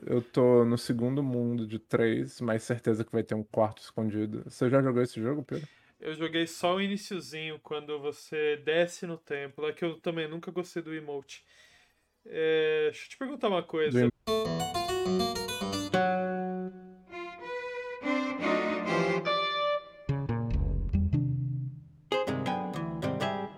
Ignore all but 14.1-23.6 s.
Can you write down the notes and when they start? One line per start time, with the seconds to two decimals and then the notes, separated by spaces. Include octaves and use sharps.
14.27 A3
14.45 E2
14.60 F#5
14.74 F4
14.89 F#4
15.06 F#2
15.19 A#3
15.36 A#4
15.48 B4
15.61 G2
15.73 D4
15.94 F#3
17.10 F4
17.44 B4
18.02 C4 D4 C5
18.39 F#3 A3 D4 D#4 F4 F#4
18.84 E3 F3 C#4 F4 G4 C5
19.27 D5
20.09 C#3
20.29 A#2
20.50 F1 C#2
20.93 E2 G3
21.13 C3 D#3 D4
22.12 G#4 C5
22.27 G2 C3 D#3 G#3
22.47 D3 F#3 B3 G5 G#5
22.73 D2 E3
23.02 G#2 C3 D#3 G3 C4
23.20 G#2 G3 G4 G#4 E5